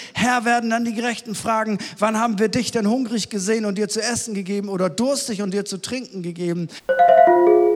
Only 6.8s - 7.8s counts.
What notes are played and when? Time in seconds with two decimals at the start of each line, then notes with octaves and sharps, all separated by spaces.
6.89 C5
6.99 F5
7.08 C5 E5
7.18 F5
7.27 F4
7.47 G#4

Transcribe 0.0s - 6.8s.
Herr, werden dann die Gerechten fragen, wann haben wir dich denn hungrig gesehen und dir zu essen gegeben oder durstig und dir zu trinken gegeben? Gegeben?